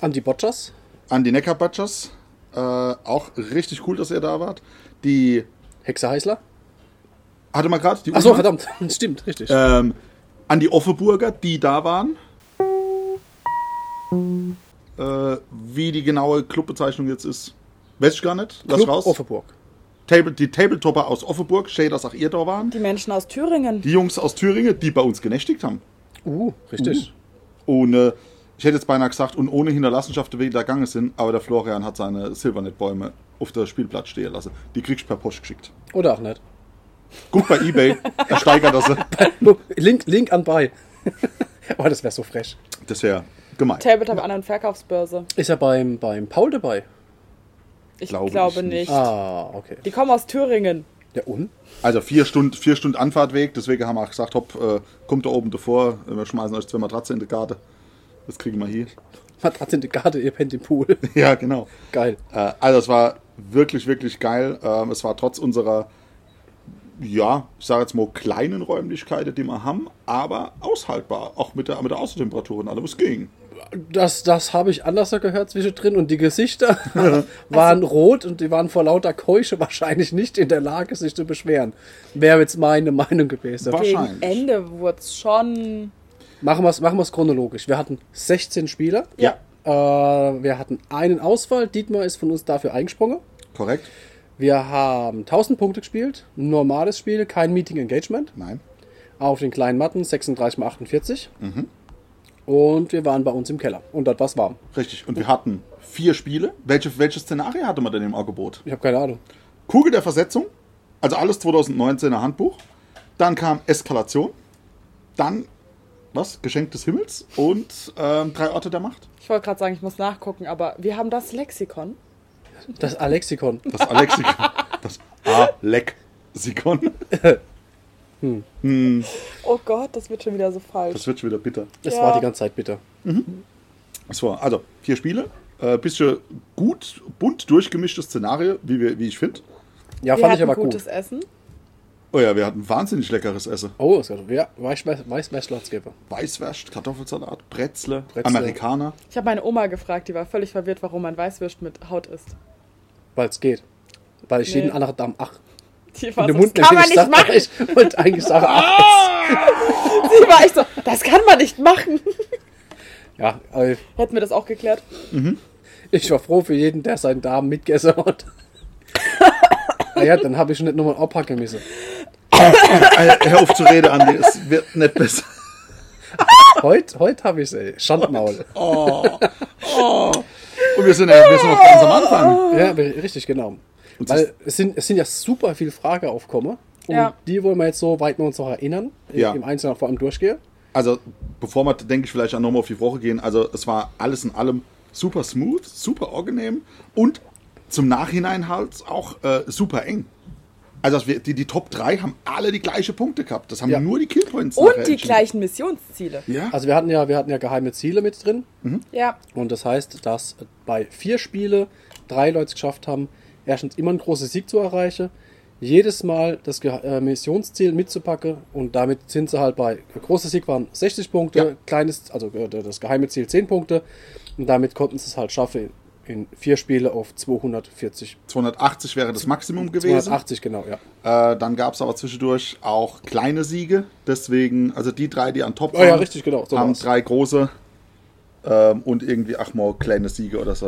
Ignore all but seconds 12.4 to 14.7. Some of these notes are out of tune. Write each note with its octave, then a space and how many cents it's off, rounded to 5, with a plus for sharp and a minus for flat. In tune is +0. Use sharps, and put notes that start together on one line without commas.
G4 -45
A#5 +45
F3 +45